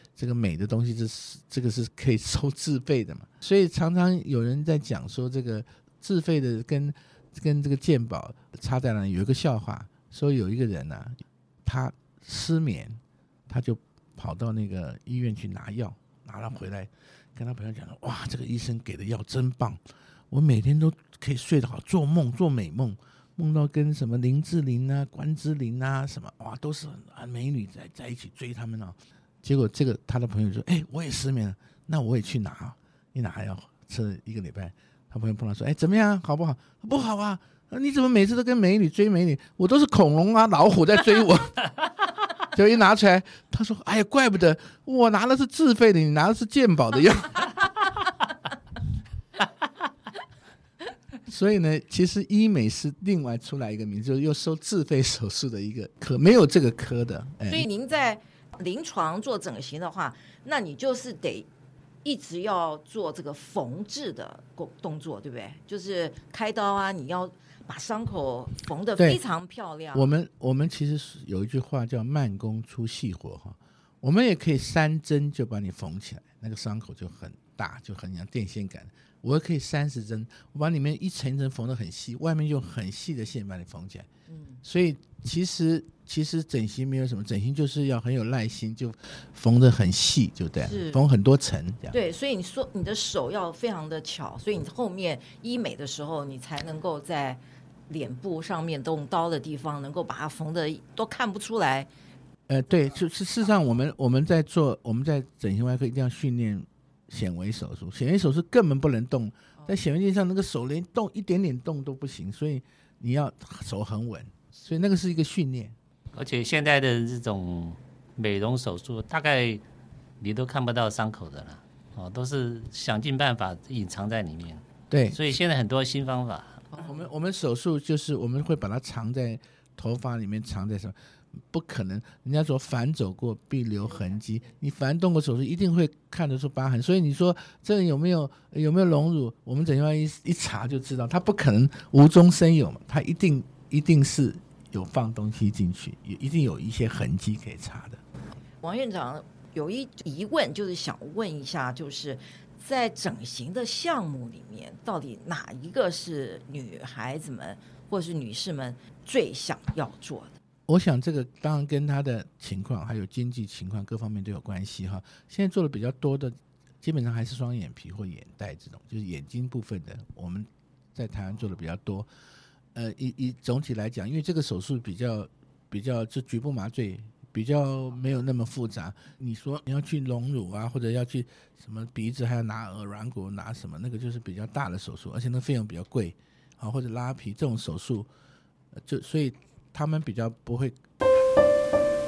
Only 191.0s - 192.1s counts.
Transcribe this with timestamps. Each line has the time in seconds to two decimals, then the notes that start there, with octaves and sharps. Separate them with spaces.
191.01 C5
191.37 D5
191.73 D5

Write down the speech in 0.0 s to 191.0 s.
这个美的东西，这是这个是可以收自费的嘛？所以常常有人在讲说，这个自费的跟跟这个健保差在哪里？有一个笑话，说有一个人呢、他失眠，他就跑到那个医院去拿药，拿了回来，跟他朋友讲说：“哇，这个医生给的药真棒，我每天都可以睡得好，做梦做美梦。”梦到跟什么林志玲啊、关之琳啊什么哇，都是很美女在在一起追他们呢、结果这个他的朋友说：“哎、我也失眠了，那我也去拿。一拿要吃一个礼拜，他朋友碰到说：‘哎、怎么样，好不好？’不好啊！你怎么每次都跟美女追美女？我都是恐龙啊、老虎在追我。就一拿出来，他说：‘哎呀，怪不得我拿的是自费的，你拿的是健宝的药。’”所以呢，其实医美是另外出来一个名字，就是又收自费手术的一个科，没有这个科的。哎、所以您在临床做整形的话，那你就是得一直要做这个缝制的工动作，对不对？就是开刀啊，你要把伤口缝得非常漂亮。我们我们其实有一句话叫慢工出细活哈，我们也可以三针就把你缝起来，那个伤口就很大，就很像电线杆。我可以三十针，我把里面一层一层缝的很细，外面用很细的线把你缝起来。嗯，所以其实其实整形没有什么，整形就是要很有耐心，就缝的很细，就这样，缝很多层这样。对，所以你说你的手要非常的巧，所以你后面医美的时候，你才能够在脸部上面动刀的地方，能够把它缝的都看不出来。呃，对，就是事实上，我们我们在做我们在整形外科一定要训练。显微手术，显微手术根本不能动，在显微镜上那个手连动一点点动都不行，所以你要手很稳，所以那个是一个训练。而且现在的这种美容手术，大概你都看不到伤口的了，哦，都是想尽办法隐藏在里面。对，所以现在很多新方法。我们我们手术就是我们会把它藏在头发里面，藏在什么？不可能，人家说凡走过必留痕迹，你凡动过手术一定会看得出疤痕。所以你说这有没有有没有隆乳？我们整形外一一查就知道，他不可能无中生有嘛，他一定一定是有放东西进去，也一定有一些痕迹可以查的。王院长有一疑问，就是想问一下，就是在整形的项目里面，到底哪一个是女孩子们或是女士们最想要做的？我想这个当然跟他的情况还有经济情况各方面都有关系哈。现在做的比较多的，基本上还是双眼皮或眼袋这种，就是眼睛部分的，我们在台湾做的比较多。呃，以以总体来讲，因为这个手术比较比较就局部麻醉，比较没有那么复杂。你说你要去隆乳啊，或者要去什么鼻子还要拿耳软骨拿什么，那个就是比较大的手术，而且那费用比较贵啊，或者拉皮这种手术，就所以。他们比较不会，